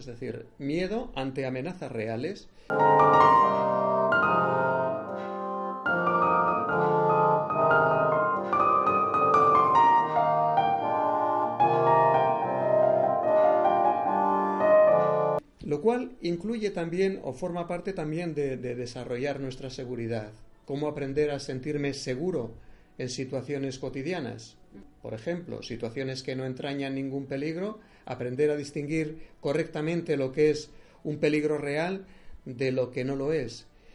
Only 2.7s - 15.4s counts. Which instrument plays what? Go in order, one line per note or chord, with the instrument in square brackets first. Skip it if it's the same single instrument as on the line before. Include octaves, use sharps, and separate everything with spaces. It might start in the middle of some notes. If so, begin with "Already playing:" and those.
Already playing: [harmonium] D3 G#3 C4 [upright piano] F6
[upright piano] A#5
D6
A#5
C6
[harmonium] C3 G3 A#3 D#4
[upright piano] F6
[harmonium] C3 F3 G#3 D#4 [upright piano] D#6
[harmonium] G3 C4 F4
[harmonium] F3 A#3 D#4 [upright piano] F6
[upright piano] D6
D#6
D6
D#6
[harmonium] D3 F3 G#3 D4 [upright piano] F6
[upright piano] D#6
[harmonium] C3 D#3 G#3 D#4 [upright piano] D#6
[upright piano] D#6
F6
D#6
C6
[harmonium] G3 C4 F4
[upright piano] D6
D#6
D#6
[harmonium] D3 G3 C4 [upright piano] D#6
[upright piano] D6
C6
A#5
[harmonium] D#3 A#3 D#4
[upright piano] F5
G5
[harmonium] A#2 G#3 D4 F4
[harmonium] C3 D#3 A#3 F4 [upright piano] G#5
[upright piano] A#5
G5
[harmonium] C3 G3 C4 F4 [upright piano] G5
[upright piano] D#5
F5
G5
[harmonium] A#2 G3 D4 F4 [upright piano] D#5
[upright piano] F5
G5
G#5
[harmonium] G3 D4 F4 [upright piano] G5
[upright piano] D#5
[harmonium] D3 F3 G#3 D4 [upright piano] D5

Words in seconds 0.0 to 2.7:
Es decir, miedo ante amenazas reales,